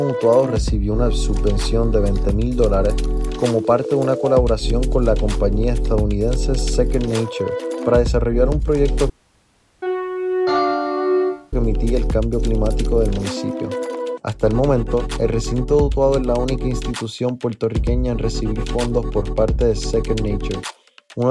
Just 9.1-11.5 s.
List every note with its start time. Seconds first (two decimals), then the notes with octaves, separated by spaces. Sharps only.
9.82 F#4
10.47 D4 F5